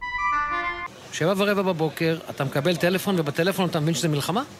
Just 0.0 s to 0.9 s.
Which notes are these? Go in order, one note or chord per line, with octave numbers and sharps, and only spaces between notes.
B5
D6
D4
F4
C6